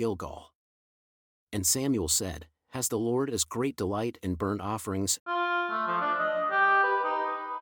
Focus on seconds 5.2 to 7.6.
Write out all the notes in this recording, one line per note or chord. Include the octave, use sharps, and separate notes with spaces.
F4
A3
F3
D4
D#5
G4
B4
D#4
B4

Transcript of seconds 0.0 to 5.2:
Gilgal. And Samuel said, Has the Lord as great delight in burnt offerings